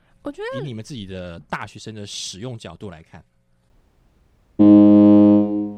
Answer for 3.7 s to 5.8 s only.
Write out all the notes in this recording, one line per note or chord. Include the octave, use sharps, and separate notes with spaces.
G#2